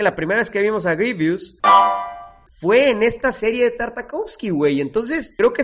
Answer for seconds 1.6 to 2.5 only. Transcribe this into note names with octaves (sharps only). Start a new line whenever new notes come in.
D5 F5 G5 A#5 B5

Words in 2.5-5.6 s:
fue en esta serie de Tartakovsky, güey. Entonces creo que